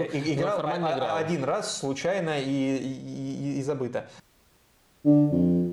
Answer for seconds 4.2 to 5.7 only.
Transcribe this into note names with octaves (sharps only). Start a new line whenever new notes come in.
D3
F2